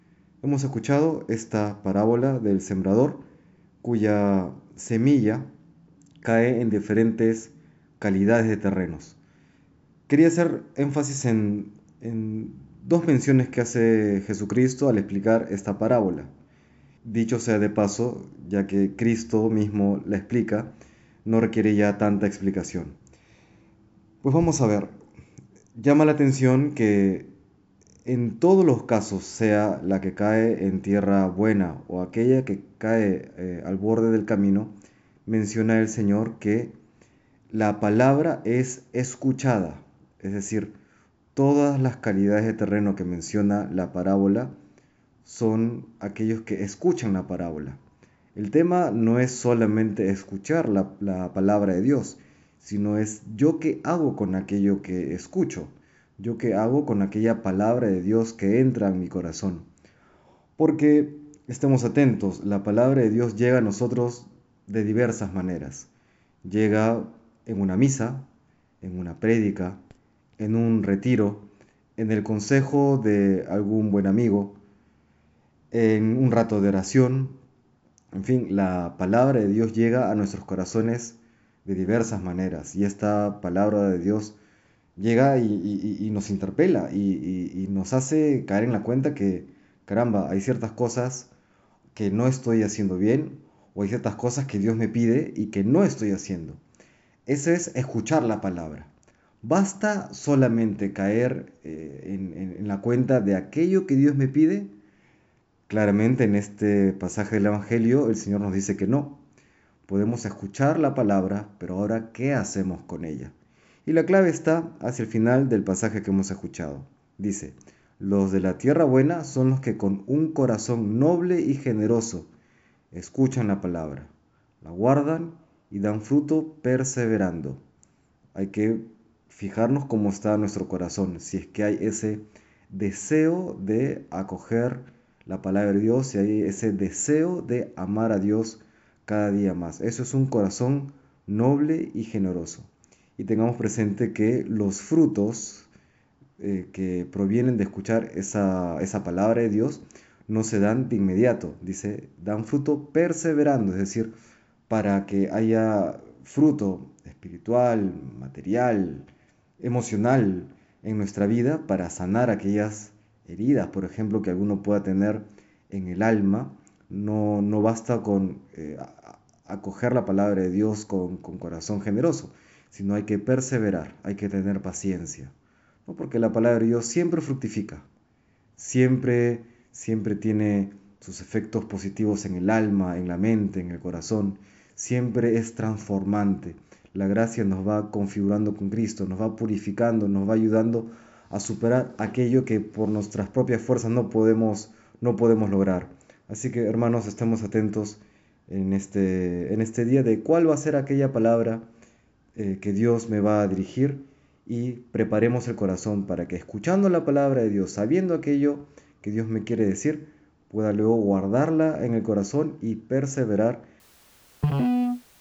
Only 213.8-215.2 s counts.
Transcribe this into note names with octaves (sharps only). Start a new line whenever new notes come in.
D3
C#3
B3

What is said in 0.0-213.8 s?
Hemos escuchado esta parábola del sembrador cuya semilla cae en diferentes calidades de terrenos. Quería hacer énfasis en, dos menciones que hace Jesucristo al explicar esta parábola. Dicho sea de paso, ya que Cristo mismo la explica, no requiere ya tanta explicación. Pues vamos a ver, llama la atención que en todos los casos, sea la que cae en tierra buena o aquella que cae eh, al borde del camino, menciona el Señor que la palabra es escuchada, es decir, todas las calidades de terreno que menciona la parábola son aquellos que escuchan la parábola. El tema no es solamente escuchar la, la palabra de Dios, sino es yo qué hago con aquello que escucho yo qué hago con aquella palabra de Dios que entra en mi corazón. Porque estemos atentos, la palabra de Dios llega a nosotros de diversas maneras. Llega en una misa, en una prédica, en un retiro, en el consejo de algún buen amigo, en un rato de oración. En fin, la palabra de Dios llega a nuestros corazones de diversas maneras y esta palabra de Dios llega y, nos interpela y, nos hace caer en la cuenta que, caramba, hay ciertas cosas que no estoy haciendo bien o hay ciertas cosas que Dios me pide y que no estoy haciendo. Ese es escuchar la palabra. ¿Basta solamente caer eh, en, en la cuenta de aquello que Dios me pide? Claramente en este pasaje del Evangelio el Señor nos dice que no. Podemos escuchar la palabra, pero ahora, ¿qué hacemos con ella? Y la clave está hacia el final del pasaje que hemos escuchado. Dice, los de la tierra buena son los que con un corazón noble y generoso escuchan la palabra, la guardan y dan fruto perseverando. Hay que fijarnos cómo está nuestro corazón, si es que hay ese deseo de acoger la palabra de Dios, si hay ese deseo de amar a Dios cada día más. Eso es un corazón noble y generoso y tengamos presente que los frutos eh, que provienen de escuchar esa, esa palabra de Dios no se dan de inmediato, dice, dan fruto perseverando, es decir, para que haya fruto espiritual, material, emocional en nuestra vida para sanar aquellas heridas, por ejemplo, que alguno pueda tener en el alma. No, no basta con eh, acoger la palabra de Dios con, con corazón generoso, sino hay que perseverar, hay que tener paciencia, ¿no? porque la palabra de Dios siempre fructifica, siempre, siempre tiene sus efectos positivos en el alma, en la mente, en el corazón, siempre es transformante. La gracia nos va configurando con Cristo, nos va purificando, nos va ayudando a superar aquello que por nuestras propias fuerzas no podemos, no podemos lograr. Así que hermanos, estemos atentos en este, en este día de cuál va a ser aquella palabra eh, que Dios me va a dirigir y preparemos el corazón para que escuchando la palabra de Dios, sabiendo aquello que Dios me quiere decir, pueda luego guardarla en el corazón y perseverar